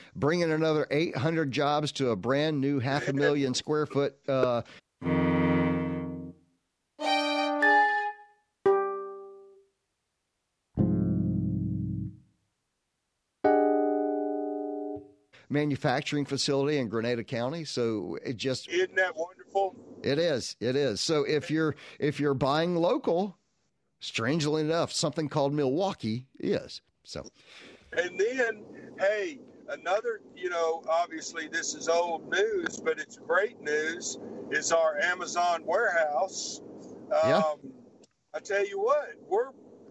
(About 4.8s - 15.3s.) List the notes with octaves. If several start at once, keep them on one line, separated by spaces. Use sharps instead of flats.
F2 D#3
D4 D#5 G5
G#4 G#5 A6
G4
C2 G#2 F3
D4 G4 G#4 D#5 F#5